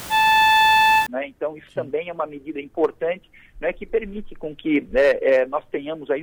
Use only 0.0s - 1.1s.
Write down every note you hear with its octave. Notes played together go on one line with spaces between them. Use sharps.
A5